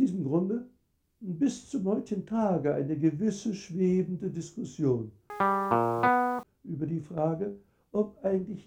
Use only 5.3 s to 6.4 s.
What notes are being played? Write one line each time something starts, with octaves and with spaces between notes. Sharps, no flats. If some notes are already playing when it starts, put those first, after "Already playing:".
Already playing: G#4
G3
A#2
B3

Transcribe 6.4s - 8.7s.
über die Frage, ob eigentlich